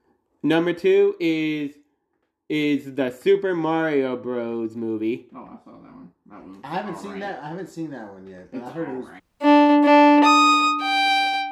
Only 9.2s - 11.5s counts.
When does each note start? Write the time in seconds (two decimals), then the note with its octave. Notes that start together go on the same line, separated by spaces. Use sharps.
9.42 D4
9.84 D4
10.24 D#6
10.81 G5